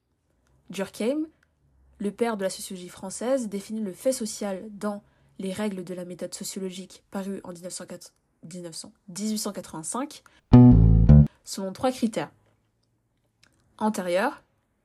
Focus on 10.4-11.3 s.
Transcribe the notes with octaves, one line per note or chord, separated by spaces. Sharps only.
B2
A1
D2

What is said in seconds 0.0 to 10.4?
Durkheim, le père de la sociologie française, définit le fait social dans Les règles de la méthode sociologique paru en 1885